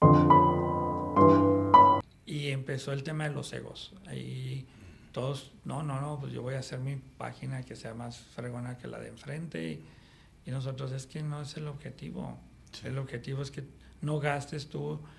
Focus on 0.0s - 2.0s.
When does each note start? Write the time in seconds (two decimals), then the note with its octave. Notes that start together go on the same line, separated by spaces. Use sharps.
0.02 F2 D3 F3 C6
0.30 B5
1.16 G2 E3 C6
1.74 B5